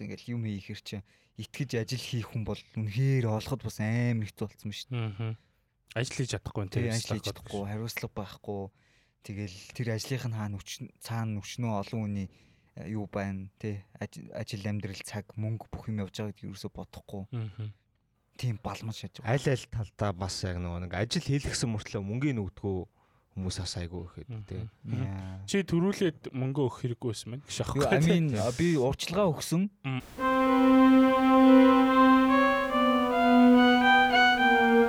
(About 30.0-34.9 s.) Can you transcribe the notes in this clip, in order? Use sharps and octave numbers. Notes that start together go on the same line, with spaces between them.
C4 C5
B4
C5
C5
B4
C5
C#5
B3 D5
F5
F#5
G5
F#5
A#3 G5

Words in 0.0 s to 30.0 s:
ингээл юм хийхэр чи итгэж ажил хийх хүн бол үнэхээр олоход бас амар хэцүү болсон шүү. Ажил хийж чадахгүй юм Тэгээ ажил хийж чадахгүй, хариуцлага байхгүй. Тэгэл тэр ажлынх нь хаана өч цаана өчнөө олон хүний э, юу байна тий аж- ажил амьдрал цаг мөнгө бүх юм явж байгааг ерөөсө бодохгүй Аа. тийм балмал шааж байгаа. Аль аль талдаа бас яг нөгөө нэг ажил хийлгсэн мөртлөө мөнгөний нөгдгөө хүмүүс бас айгүй ихэд тий. Чи төрүүлээд мөнгө өгөх хэрэггүй байсан мэн гэж Юу, I mean би урьдчилгаа өгсөн.